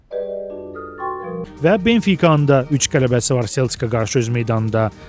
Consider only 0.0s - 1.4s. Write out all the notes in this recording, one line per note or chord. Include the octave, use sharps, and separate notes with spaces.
G3 G4 G#4 B4 D5 D#5
F2 D4 F#4
A4 D#6 F6
B2 F#4 G5 C6 C#6 A6
B2 F3 G3 A#4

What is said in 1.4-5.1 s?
və Benfica-nın da 3 qələbəsi var Celtic-a qarşı öz meydanında